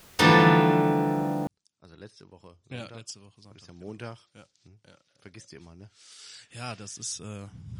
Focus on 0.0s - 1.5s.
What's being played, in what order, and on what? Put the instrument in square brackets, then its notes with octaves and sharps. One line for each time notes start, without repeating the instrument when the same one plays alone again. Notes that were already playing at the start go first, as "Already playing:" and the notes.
[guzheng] D3 E3 F3 G3 A3 D#4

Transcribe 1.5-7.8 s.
also letzte Woche. Ja, Sonntag. letzte Woche Das Sonntag. ist ja Montag. Ja. Hm? Ja. Vergisst ihr immer, ne? Ja, das ist, äh,